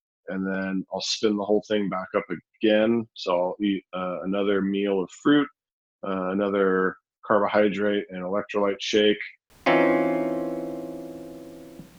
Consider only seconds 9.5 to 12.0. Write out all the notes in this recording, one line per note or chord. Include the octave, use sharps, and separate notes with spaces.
E3 C4 C#4 D#4 F4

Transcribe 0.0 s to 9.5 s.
And then I'll spin the whole thing back up again. So I'll eat uh, another meal of fruit, uh, another carbohydrate and electrolyte shake.